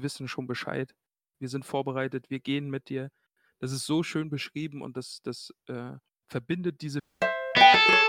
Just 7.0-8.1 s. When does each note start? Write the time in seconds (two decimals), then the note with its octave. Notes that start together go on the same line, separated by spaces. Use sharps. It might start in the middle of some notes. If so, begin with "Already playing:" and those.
7.22 C5 E5
7.56 B3 D#5 G5
7.74 G#4 A4
7.88 G#4 C#5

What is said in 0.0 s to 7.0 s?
wissen schon Bescheid, wir sind vorbereitet, wir gehen mit dir. Das ist so schön beschrieben und das, das äh, verbindet diese